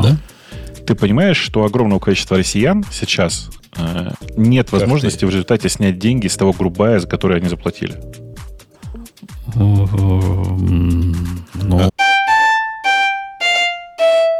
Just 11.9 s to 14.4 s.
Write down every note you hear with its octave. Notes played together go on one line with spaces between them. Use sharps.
G5
A5
G5
F5
E5